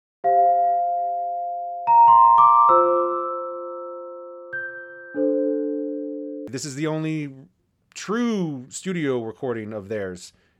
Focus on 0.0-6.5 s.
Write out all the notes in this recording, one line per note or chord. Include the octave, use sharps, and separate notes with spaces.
G4 C5 F5
A#5
C6
D6
F4 C5 E6
G6
D4 A4 C5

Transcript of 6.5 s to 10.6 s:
This is the only true studio recording of theirs